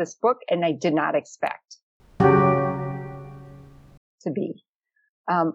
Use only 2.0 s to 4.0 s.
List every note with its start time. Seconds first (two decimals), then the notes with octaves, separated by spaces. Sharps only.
2.20 C#3 F#3 F#4 G4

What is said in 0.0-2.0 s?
this book and I did not expect